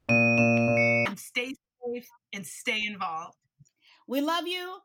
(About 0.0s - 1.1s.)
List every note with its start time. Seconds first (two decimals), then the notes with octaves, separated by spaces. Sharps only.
0.09 A#2 D#7
0.38 A#2 E7
0.57 D#7
0.67 A#2
0.77 C#7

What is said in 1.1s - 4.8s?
and stay safe and stay involved We love you.